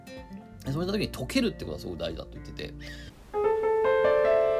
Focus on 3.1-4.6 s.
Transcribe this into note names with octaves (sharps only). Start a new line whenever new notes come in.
G#4
A4
A4
C5
D5
E5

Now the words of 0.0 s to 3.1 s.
そういった時に溶けるってことはすごく大事だと言ってて。